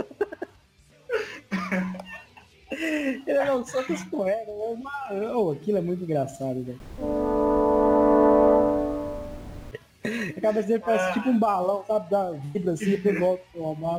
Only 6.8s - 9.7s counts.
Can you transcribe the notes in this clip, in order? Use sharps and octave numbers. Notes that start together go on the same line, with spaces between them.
A3 B3 D4